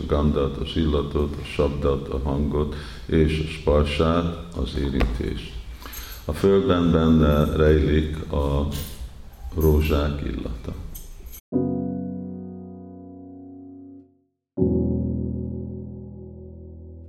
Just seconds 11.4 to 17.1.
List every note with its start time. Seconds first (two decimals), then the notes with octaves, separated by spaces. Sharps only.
11.52 F#2 C#3 F#3 B3
14.57 E1 E2 B2 F#3 C#4